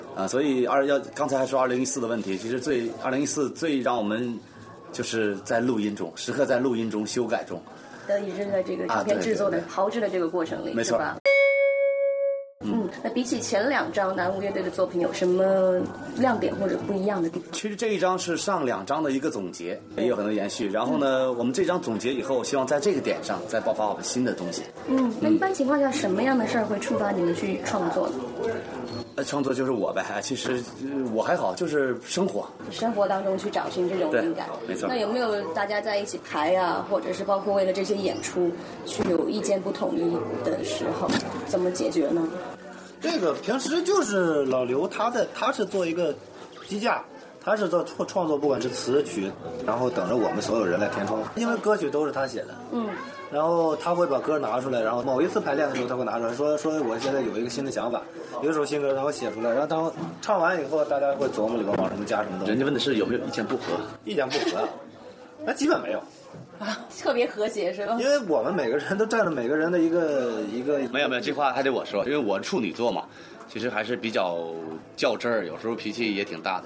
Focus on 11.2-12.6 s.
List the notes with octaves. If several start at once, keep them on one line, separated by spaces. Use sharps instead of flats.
C#5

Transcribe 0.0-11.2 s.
啊，所以二要刚才还说二零一四的问题，其实最二零一四最让我们就是在录音中，时刻在录音中修改中。的也是在这个啊唱片制作的炮制的这个过程里，没错吧？